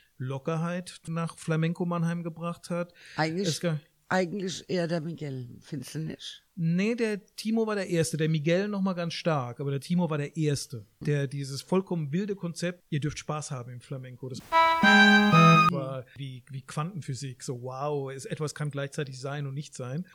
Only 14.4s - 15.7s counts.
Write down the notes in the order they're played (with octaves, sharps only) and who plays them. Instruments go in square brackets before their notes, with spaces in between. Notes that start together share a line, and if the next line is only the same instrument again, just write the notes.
[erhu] E4
[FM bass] G#3 [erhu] G5
[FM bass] E3 [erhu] D#6